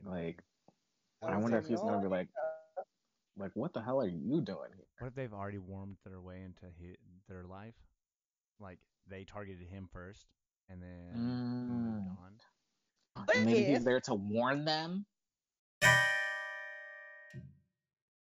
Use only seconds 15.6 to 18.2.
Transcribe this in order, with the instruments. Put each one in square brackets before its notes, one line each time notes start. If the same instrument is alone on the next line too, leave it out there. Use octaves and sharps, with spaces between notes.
[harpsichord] D5 D#5 F#5 G5 B5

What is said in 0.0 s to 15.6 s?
Like I wonder if he's gonna be I like like what the hell are you doing here? What if they've already warmed their way into his, their life? Like they targeted him first, and then Mm. on. What And maybe he's there to warn them.